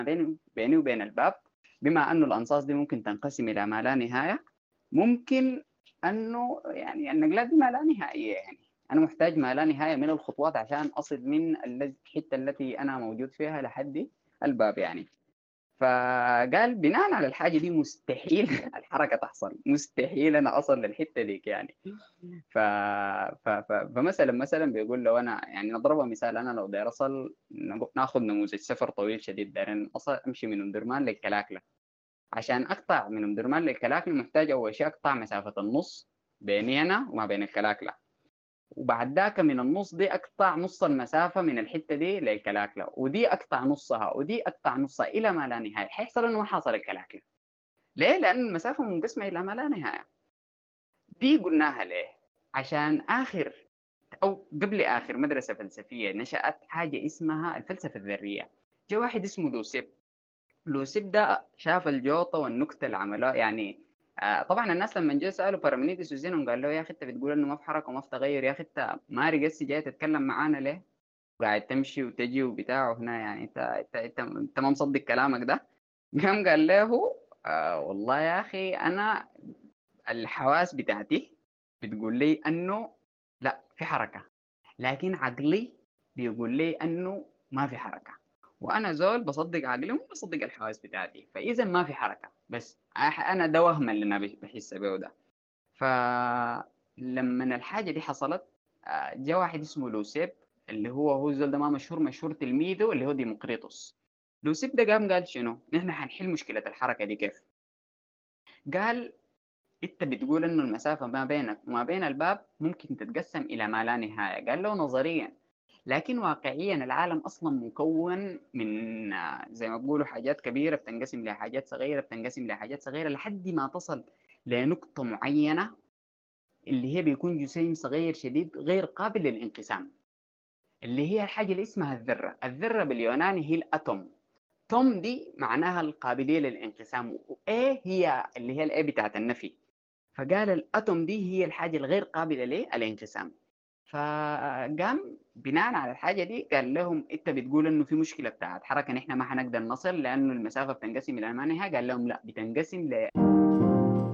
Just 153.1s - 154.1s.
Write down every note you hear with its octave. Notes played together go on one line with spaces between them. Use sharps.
D#3 G3 A#3 D#4
A#2 G3 C4 F4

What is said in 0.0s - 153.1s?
بين بيني وبين الباب بما إنه الأنصاص دي ممكن تنقسم إلى ما لا نهاية ممكن إنه يعني النقلات دي ما لا نهائية يعني. أنا محتاج ما لا نهاية من الخطوات عشان أصل من الحتة التي أنا موجود فيها لحد الباب يعني. فقال بناء على الحاجة دي مستحيل الحركة تحصل. مستحيل أنا أصل للحتة ديك يعني. ف... ف... ف... فمثلا مثلا بيقول لو أنا يعني نضربها مثال أنا لو داير أصل ناخذ نموذج سفر طويل شديد داير أصل أمشي من أم درمان للكلاكلة. عشان أقطع من أم درمان للكلاكلة محتاج أول شيء أقطع مسافة النص بيني أنا وما بين الكلاكلة. وبعد ذاك من النص دي أقطع نص المسافة من الحتة دي للكلاكلة ودي أقطع نصها ودي أقطع نصها إلى ما لا نهاية. حيحصل إنه حصل الكلاكلة. ليه؟ لأن المسافة منقسمة إلى ما لا نهاية. دي قلناها ليه؟ عشان آخر أو قبل آخر مدرسة فلسفية نشأت حاجة اسمها الفلسفة الذرية. جاء واحد اسمه لوسيب. لوسيب ده شاف الجوطة والنكتة اللي يعني آه طبعا الناس لما جاء سألوا بارامينيدس وزينون قال له يا أخي أنت بتقول إنه ما في حركة وما في تغير يا أخي أنت ما رقصت جاي تتكلم معانا ليه؟ قاعد تمشي وتجي وبتاع هنا يعني انت انت انت, أنت ما مصدق كلامك ده قام قال له آه والله يا أخي أنا الحواس بتاعتي بتقول لي إنه لا في حركة لكن عقلي بيقول لي إنه ما في حركة وأنا زول بصدق عقلي وما بصدق الحواس بتاعتي فاذا ما في حركة بس أنا ده وهم اللي أنا بحس به ده فلما الحاجة دي حصلت آه، جاء واحد اسمه لوسيب اللي هو هو الزول ده ما مشهور مشهور تلميذه اللي هو ديمقريطوس لوسيب ده قام قال شنو؟ نحن حنحل مشكلة الحركة دي كيف؟ قال أنت بتقول إنه المسافة ما بينك وما بين الباب ممكن تتقسم إلى ما لا نهاية قال له نظريا لكن واقعيا العالم أصلا مكون من آه، زي ما بيقولوا حاجات كبيرة بتنقسم لحاجات صغيرة بتنقسم لحاجات صغيرة لحد ما تصل لنقطة معينة اللي هي بيكون جسيم صغير شديد غير قابل للانقسام. اللي هي الحاجة اللي اسمها الذرة. الذرة باليوناني هي الأتوم. توم دي معناها القابلية للانقسام. وإيه هي اللي هي الإيه بتاعت النفي؟ فقال الأتوم دي هي الحاجة الغير قابلة للانقسام. فقام بناء على الحاجة دي قال لهم انت بتقول انه في مشكلة بتاعت حركة نحن ما حنقدر نصل لأنه المسافة بتنقسم إلى ما نهايه قال لهم لا بتنقسم